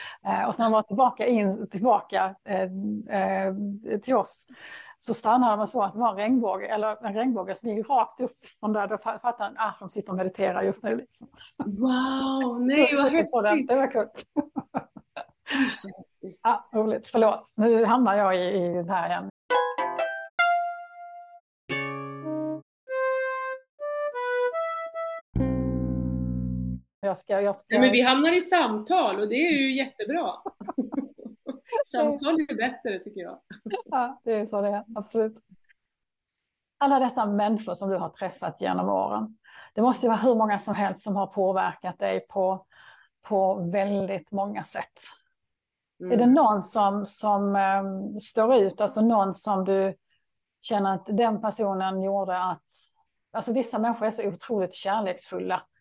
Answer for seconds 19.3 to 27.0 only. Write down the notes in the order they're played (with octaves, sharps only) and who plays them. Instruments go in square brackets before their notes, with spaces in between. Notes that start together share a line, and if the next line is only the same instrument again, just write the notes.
[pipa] B4 C5 G#5
C3 F3 B5
E5 G5
[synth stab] F5
[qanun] C#3 C#5 D5
[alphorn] D#4
[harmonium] C5
D5
B4
E5
E5
[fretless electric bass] B1 C4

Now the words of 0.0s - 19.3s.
Eh, och sen var tillbaka, in, tillbaka eh, eh, till oss så stannade de och så att det var en regnbåge, eller en regnbåge som gick rakt upp från där. Då fattade han att ah, de sitter och mediterar just nu. Liksom. Wow, nej vad häftigt. Det var kul. Ja, roligt. Förlåt, nu hamnar jag i, i det här igen.